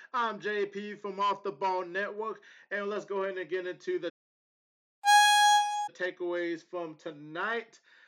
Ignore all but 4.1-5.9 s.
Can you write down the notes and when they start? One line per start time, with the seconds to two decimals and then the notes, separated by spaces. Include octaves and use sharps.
5.06 G#5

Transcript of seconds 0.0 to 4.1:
I'm JP from Off the Ball Network, and let's go ahead and get into the